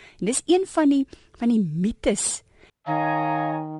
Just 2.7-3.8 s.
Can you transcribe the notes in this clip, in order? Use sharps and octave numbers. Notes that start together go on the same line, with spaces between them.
D#3 C#5 D#5 F5 G#5 A#5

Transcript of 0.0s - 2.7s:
En dis een van die van die mites